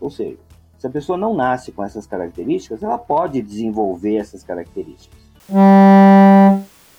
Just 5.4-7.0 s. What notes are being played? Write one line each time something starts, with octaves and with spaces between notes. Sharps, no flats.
G3